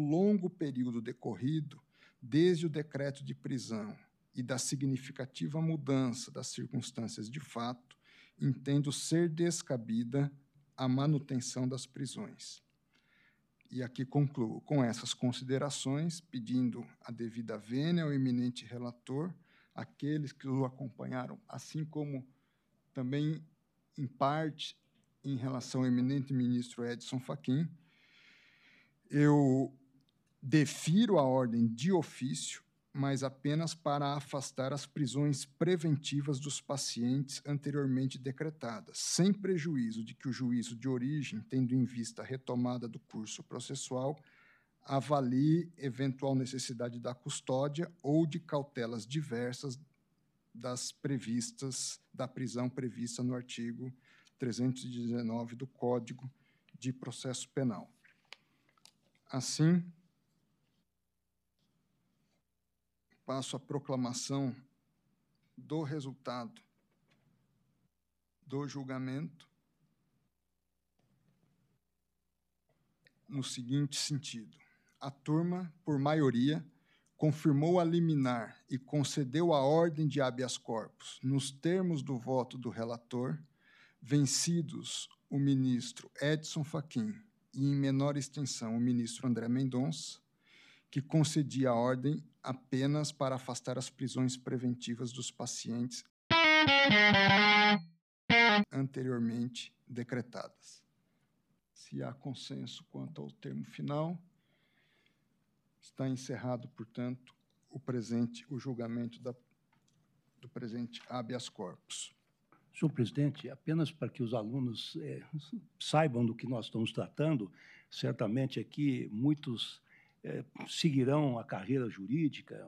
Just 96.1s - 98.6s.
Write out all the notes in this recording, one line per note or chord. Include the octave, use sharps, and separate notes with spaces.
E4
D#4
C#4
G#3
G3
G3
G#3
A#3
G#3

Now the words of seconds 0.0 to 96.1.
longo período decorrido, desde o decreto de prisão e da significativa mudança das circunstâncias de fato, entendo ser descabida a manutenção das prisões. E aqui concluo com essas considerações, pedindo a devida vênia ao eminente relator, aqueles que o acompanharam, assim como também, em parte, em relação ao eminente ministro Edson Fachin. Eu defiro a ordem de ofício, mas apenas para afastar as prisões preventivas dos pacientes anteriormente decretadas, sem prejuízo de que o juízo de origem, tendo em vista a retomada do curso processual, avalie eventual necessidade da custódia ou de cautelas diversas das previstas da prisão prevista no artigo 319 do Código de Processo Penal. Assim, passo a proclamação do resultado do julgamento no seguinte sentido: a turma, por maioria, confirmou a liminar e concedeu a ordem de habeas corpus. Nos termos do voto do relator, vencidos o ministro Edson Fachin e, em menor extensão, o ministro André Mendonça, que concedia a ordem apenas para afastar as prisões preventivas dos pacientes